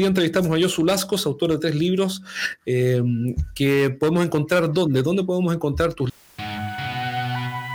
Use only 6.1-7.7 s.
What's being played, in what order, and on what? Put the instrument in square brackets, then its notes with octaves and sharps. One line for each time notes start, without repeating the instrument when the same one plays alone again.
[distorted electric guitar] G#2 [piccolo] F#5
[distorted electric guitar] C#3
B2
[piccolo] B5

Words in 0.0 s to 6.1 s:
día entrevistamos a Josu Lascos, autor de tres libros, que podemos encontrar dónde, dónde podemos encontrar tus